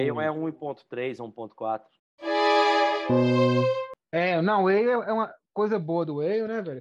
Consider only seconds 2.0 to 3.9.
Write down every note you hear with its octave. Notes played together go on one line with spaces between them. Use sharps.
E4 G#4 D5
B2 C5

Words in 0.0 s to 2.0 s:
é 1.3, 1.4.